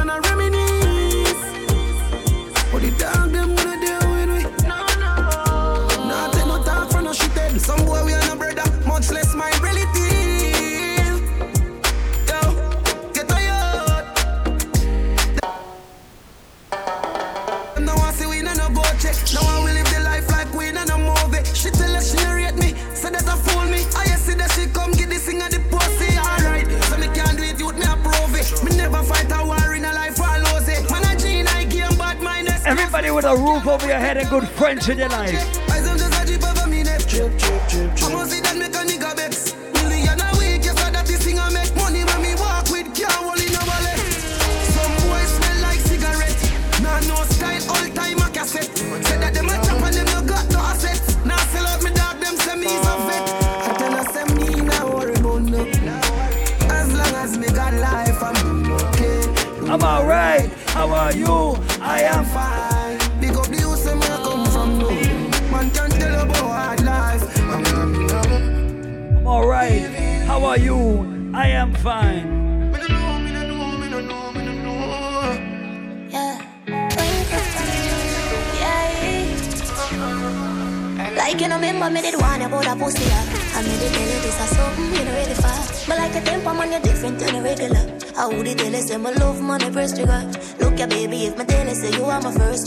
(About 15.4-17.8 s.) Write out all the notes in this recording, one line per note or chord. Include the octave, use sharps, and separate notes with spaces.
F#3
G3
F#3
E3
G3
F#3
G3
A3
G3